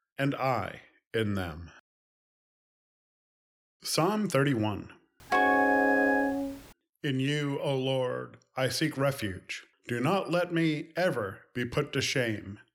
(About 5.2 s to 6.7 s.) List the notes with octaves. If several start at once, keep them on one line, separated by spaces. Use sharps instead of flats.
G#2 C#4 F#4 G#5 C#6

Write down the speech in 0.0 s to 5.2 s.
and I in them. Psalm 31